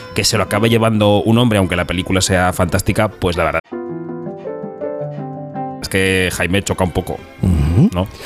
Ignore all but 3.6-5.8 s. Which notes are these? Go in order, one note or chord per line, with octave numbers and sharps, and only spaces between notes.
B3 F4
E3
B3 F4
G3
D4 A4 C5
G3
D4 A4 C5
D3
G3 C4
D3
G3 C4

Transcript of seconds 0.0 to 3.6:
que se lo acabe llevando un hombre, aunque la película sea fantástica, pues la verdad